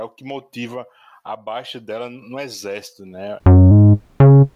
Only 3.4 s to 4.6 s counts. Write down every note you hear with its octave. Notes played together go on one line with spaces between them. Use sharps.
F#2
G#2
C#3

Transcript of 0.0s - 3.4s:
o que motiva a baixa dela no exército, né?